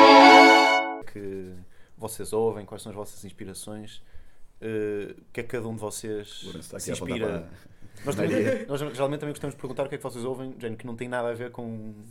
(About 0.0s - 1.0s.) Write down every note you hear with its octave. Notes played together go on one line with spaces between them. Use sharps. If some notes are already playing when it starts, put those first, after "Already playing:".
Already playing: C#4 E4 A4
F#5